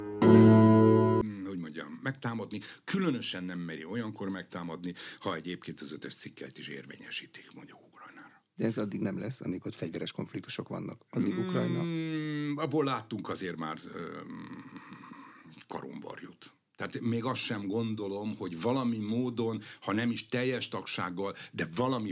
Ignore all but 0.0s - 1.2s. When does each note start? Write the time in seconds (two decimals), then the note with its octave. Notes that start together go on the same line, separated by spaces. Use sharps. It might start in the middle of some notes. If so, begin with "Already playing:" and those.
Already playing: G#2
0.22 A2 F#3 A3 E4 A4